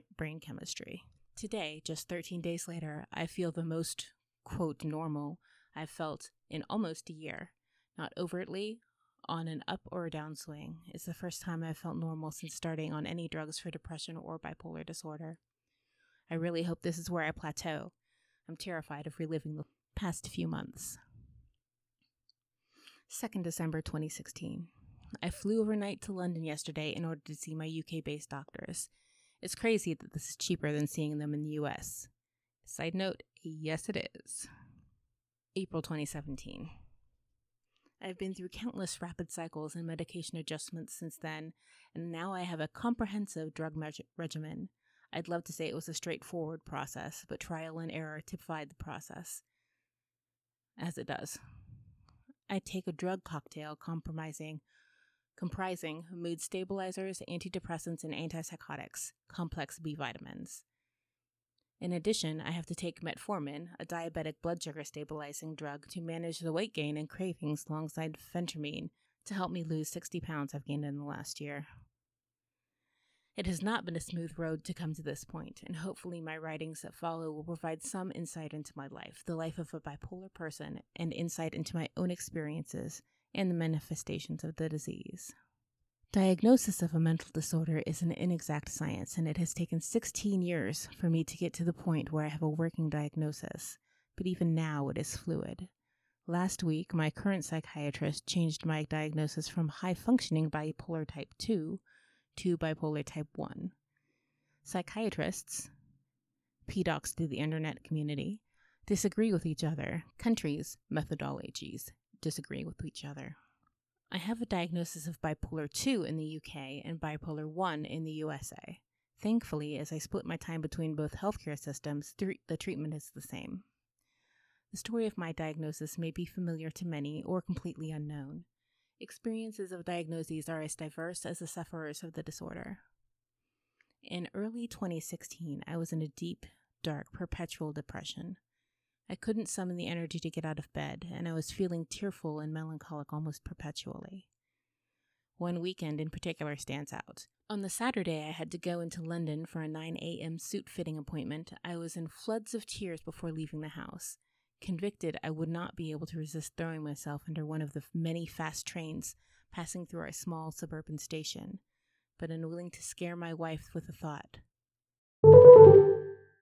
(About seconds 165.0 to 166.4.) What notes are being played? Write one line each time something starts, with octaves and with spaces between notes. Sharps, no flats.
G2 D3 A4
B4
B4
G2 D3 A4
G4